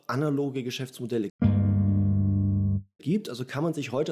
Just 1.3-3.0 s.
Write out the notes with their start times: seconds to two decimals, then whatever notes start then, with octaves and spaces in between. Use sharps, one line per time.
1.42 D2 G2 G#3 A#3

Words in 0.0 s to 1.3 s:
analoge Geschäftsmodelle